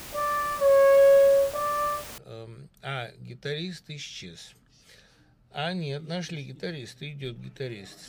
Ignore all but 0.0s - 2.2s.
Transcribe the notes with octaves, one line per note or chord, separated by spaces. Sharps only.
D5
C#5
D5